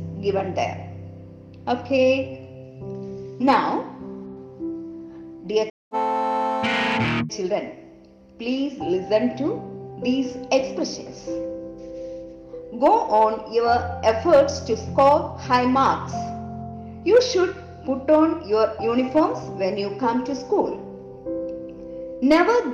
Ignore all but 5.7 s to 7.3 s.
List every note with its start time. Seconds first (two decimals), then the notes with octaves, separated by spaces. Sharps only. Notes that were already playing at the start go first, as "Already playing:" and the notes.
5.93 A3 C4 A4
6.64 A#3 B4
7.00 A#2 D#3